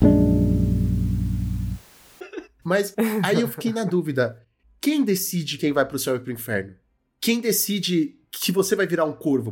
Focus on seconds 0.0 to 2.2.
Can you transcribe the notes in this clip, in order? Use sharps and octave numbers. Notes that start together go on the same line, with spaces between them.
A#1 F#2 G#3 D4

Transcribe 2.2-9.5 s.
Mas aí eu fiquei na dúvida: quem decide quem vai pro céu e pro inferno? Quem decide que você vai virar um corvo?